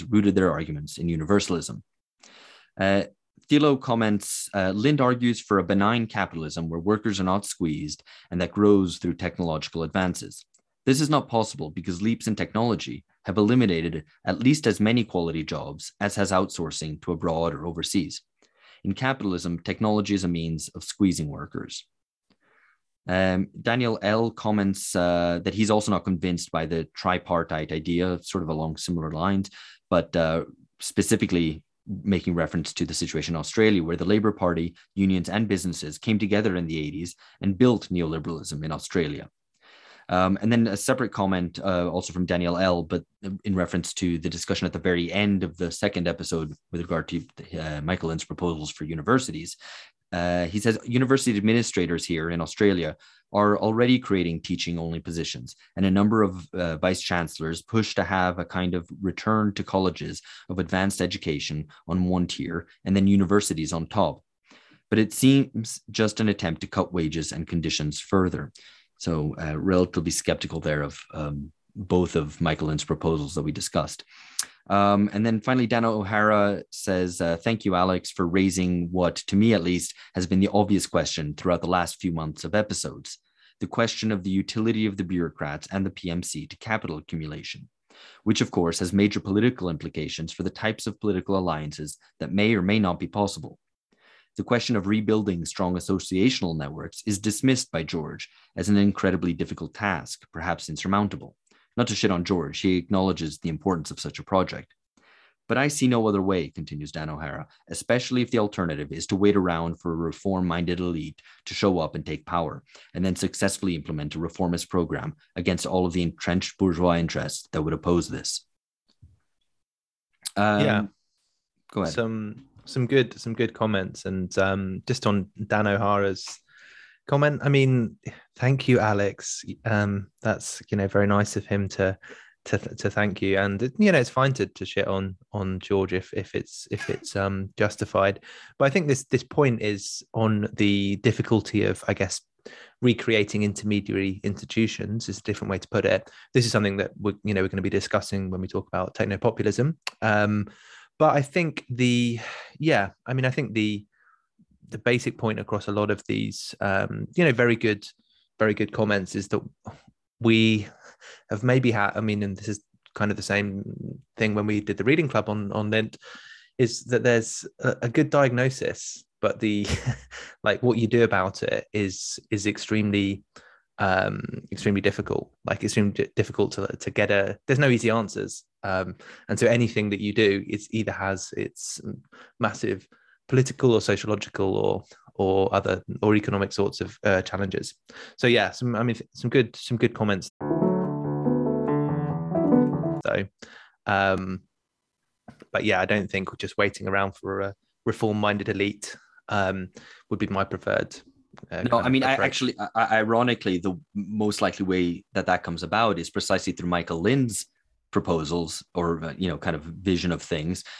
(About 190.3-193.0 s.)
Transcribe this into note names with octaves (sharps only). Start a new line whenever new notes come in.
D2
E3
F#3 A3
D3
D2
D2 B3
A3
D3
E2
E2
F#3 E4
D4
D3 B3
E2
E4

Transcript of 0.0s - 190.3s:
rooted their arguments in universalism. Uh, Thilo comments uh, Lind argues for a benign capitalism where workers are not squeezed and that grows through technological advances. This is not possible because leaps in technology, have eliminated at least as many quality jobs as has outsourcing to abroad or overseas. In capitalism, technology is a means of squeezing workers. Um, Daniel L comments uh, that he's also not convinced by the tripartite idea, sort of along similar lines, but uh, specifically making reference to the situation in Australia, where the Labour Party, unions, and businesses came together in the 80s and built neoliberalism in Australia. Um, and then a separate comment, uh, also from Daniel L., but in reference to the discussion at the very end of the second episode with regard to uh, Michael Lind's proposals for universities. Uh, he says university administrators here in Australia are already creating teaching only positions, and a number of uh, vice chancellors push to have a kind of return to colleges of advanced education on one tier and then universities on top. But it seems just an attempt to cut wages and conditions further. So, uh, relatively skeptical there of um, both of Michael Lind's proposals that we discussed. Um, and then finally, Dana O'Hara says, uh, Thank you, Alex, for raising what, to me at least, has been the obvious question throughout the last few months of episodes the question of the utility of the bureaucrats and the PMC to capital accumulation, which, of course, has major political implications for the types of political alliances that may or may not be possible. The question of rebuilding strong associational networks is dismissed by George as an incredibly difficult task, perhaps insurmountable. Not to shit on George, he acknowledges the importance of such a project. But I see no other way, continues Dan O'Hara, especially if the alternative is to wait around for a reform minded elite to show up and take power, and then successfully implement a reformist program against all of the entrenched bourgeois interests that would oppose this. Um, yeah. Go ahead. Some some good some good comments and um, just on Dan O'Hara's comment. I mean, thank you, Alex. Um, that's you know very nice of him to to to thank you, and you know it's fine to to shit on on George if if it's if it's um justified. But I think this this point is on the difficulty of I guess recreating intermediary institutions is a different way to put it. This is something that we're you know we're going to be discussing when we talk about techno populism. Um, but I think the yeah, I mean I think the the basic point across a lot of these, um, you know, very good, very good comments is that we have maybe had. I mean, and this is kind of the same thing when we did the reading club on on Lind, is that there's a, a good diagnosis, but the like what you do about it is is extremely um extremely difficult like extremely difficult to to get a there's no easy answers um and so anything that you do it's either has its massive political or sociological or or other or economic sorts of uh, challenges. So yeah, some I mean some good some good comments